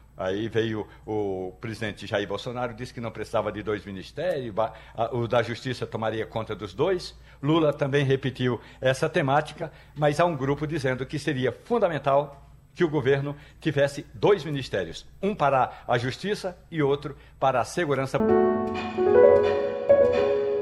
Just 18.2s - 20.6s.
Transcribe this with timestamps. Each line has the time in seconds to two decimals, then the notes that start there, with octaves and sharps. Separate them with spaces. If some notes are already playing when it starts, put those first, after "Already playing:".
Already playing: A3
18.29 F#4
18.98 F#4
19.06 G#4
19.15 B4
19.23 C#5
19.89 C#5
20.01 B4
20.17 G#4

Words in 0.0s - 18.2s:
Aí veio o presidente Jair Bolsonaro, disse que não precisava de dois ministérios, o da Justiça tomaria conta dos dois. Lula também repetiu essa temática, mas há um grupo dizendo que seria fundamental que o governo tivesse dois ministérios, um para a Justiça e outro para a Segurança